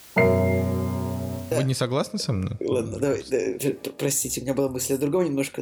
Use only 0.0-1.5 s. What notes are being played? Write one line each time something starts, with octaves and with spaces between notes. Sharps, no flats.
E1 F#2 A#4 E5 C7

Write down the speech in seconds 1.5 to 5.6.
Ну, вы не согласны со мной? Ладно, давай, да, простите, у меня была мысль о другом немножко.